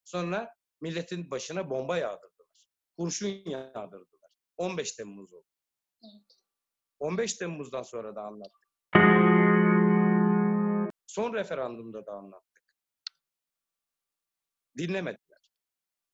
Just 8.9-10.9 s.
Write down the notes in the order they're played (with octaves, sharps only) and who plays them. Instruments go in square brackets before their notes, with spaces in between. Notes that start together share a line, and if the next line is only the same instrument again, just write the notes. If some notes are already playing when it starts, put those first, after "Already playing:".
[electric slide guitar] F3 G#3 F#4